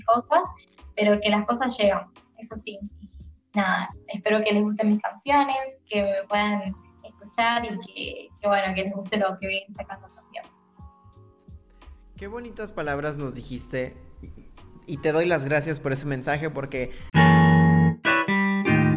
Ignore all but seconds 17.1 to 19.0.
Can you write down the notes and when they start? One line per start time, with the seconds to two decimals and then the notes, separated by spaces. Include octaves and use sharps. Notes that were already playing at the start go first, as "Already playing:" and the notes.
17.14 F#2 E3 A#3 G#4 A4 C#5
18.05 E4 G4 B4 C#5 D5 E5
18.28 G3
18.65 D#2 A2 D#4 F4 G4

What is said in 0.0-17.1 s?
cosas, pero que las cosas llegan, eso sí. Nada, espero que les gusten mis canciones, que me puedan escuchar y que, bueno, que les guste lo que ven sacando también. Qué bonitas palabras nos dijiste y te doy las gracias por ese mensaje porque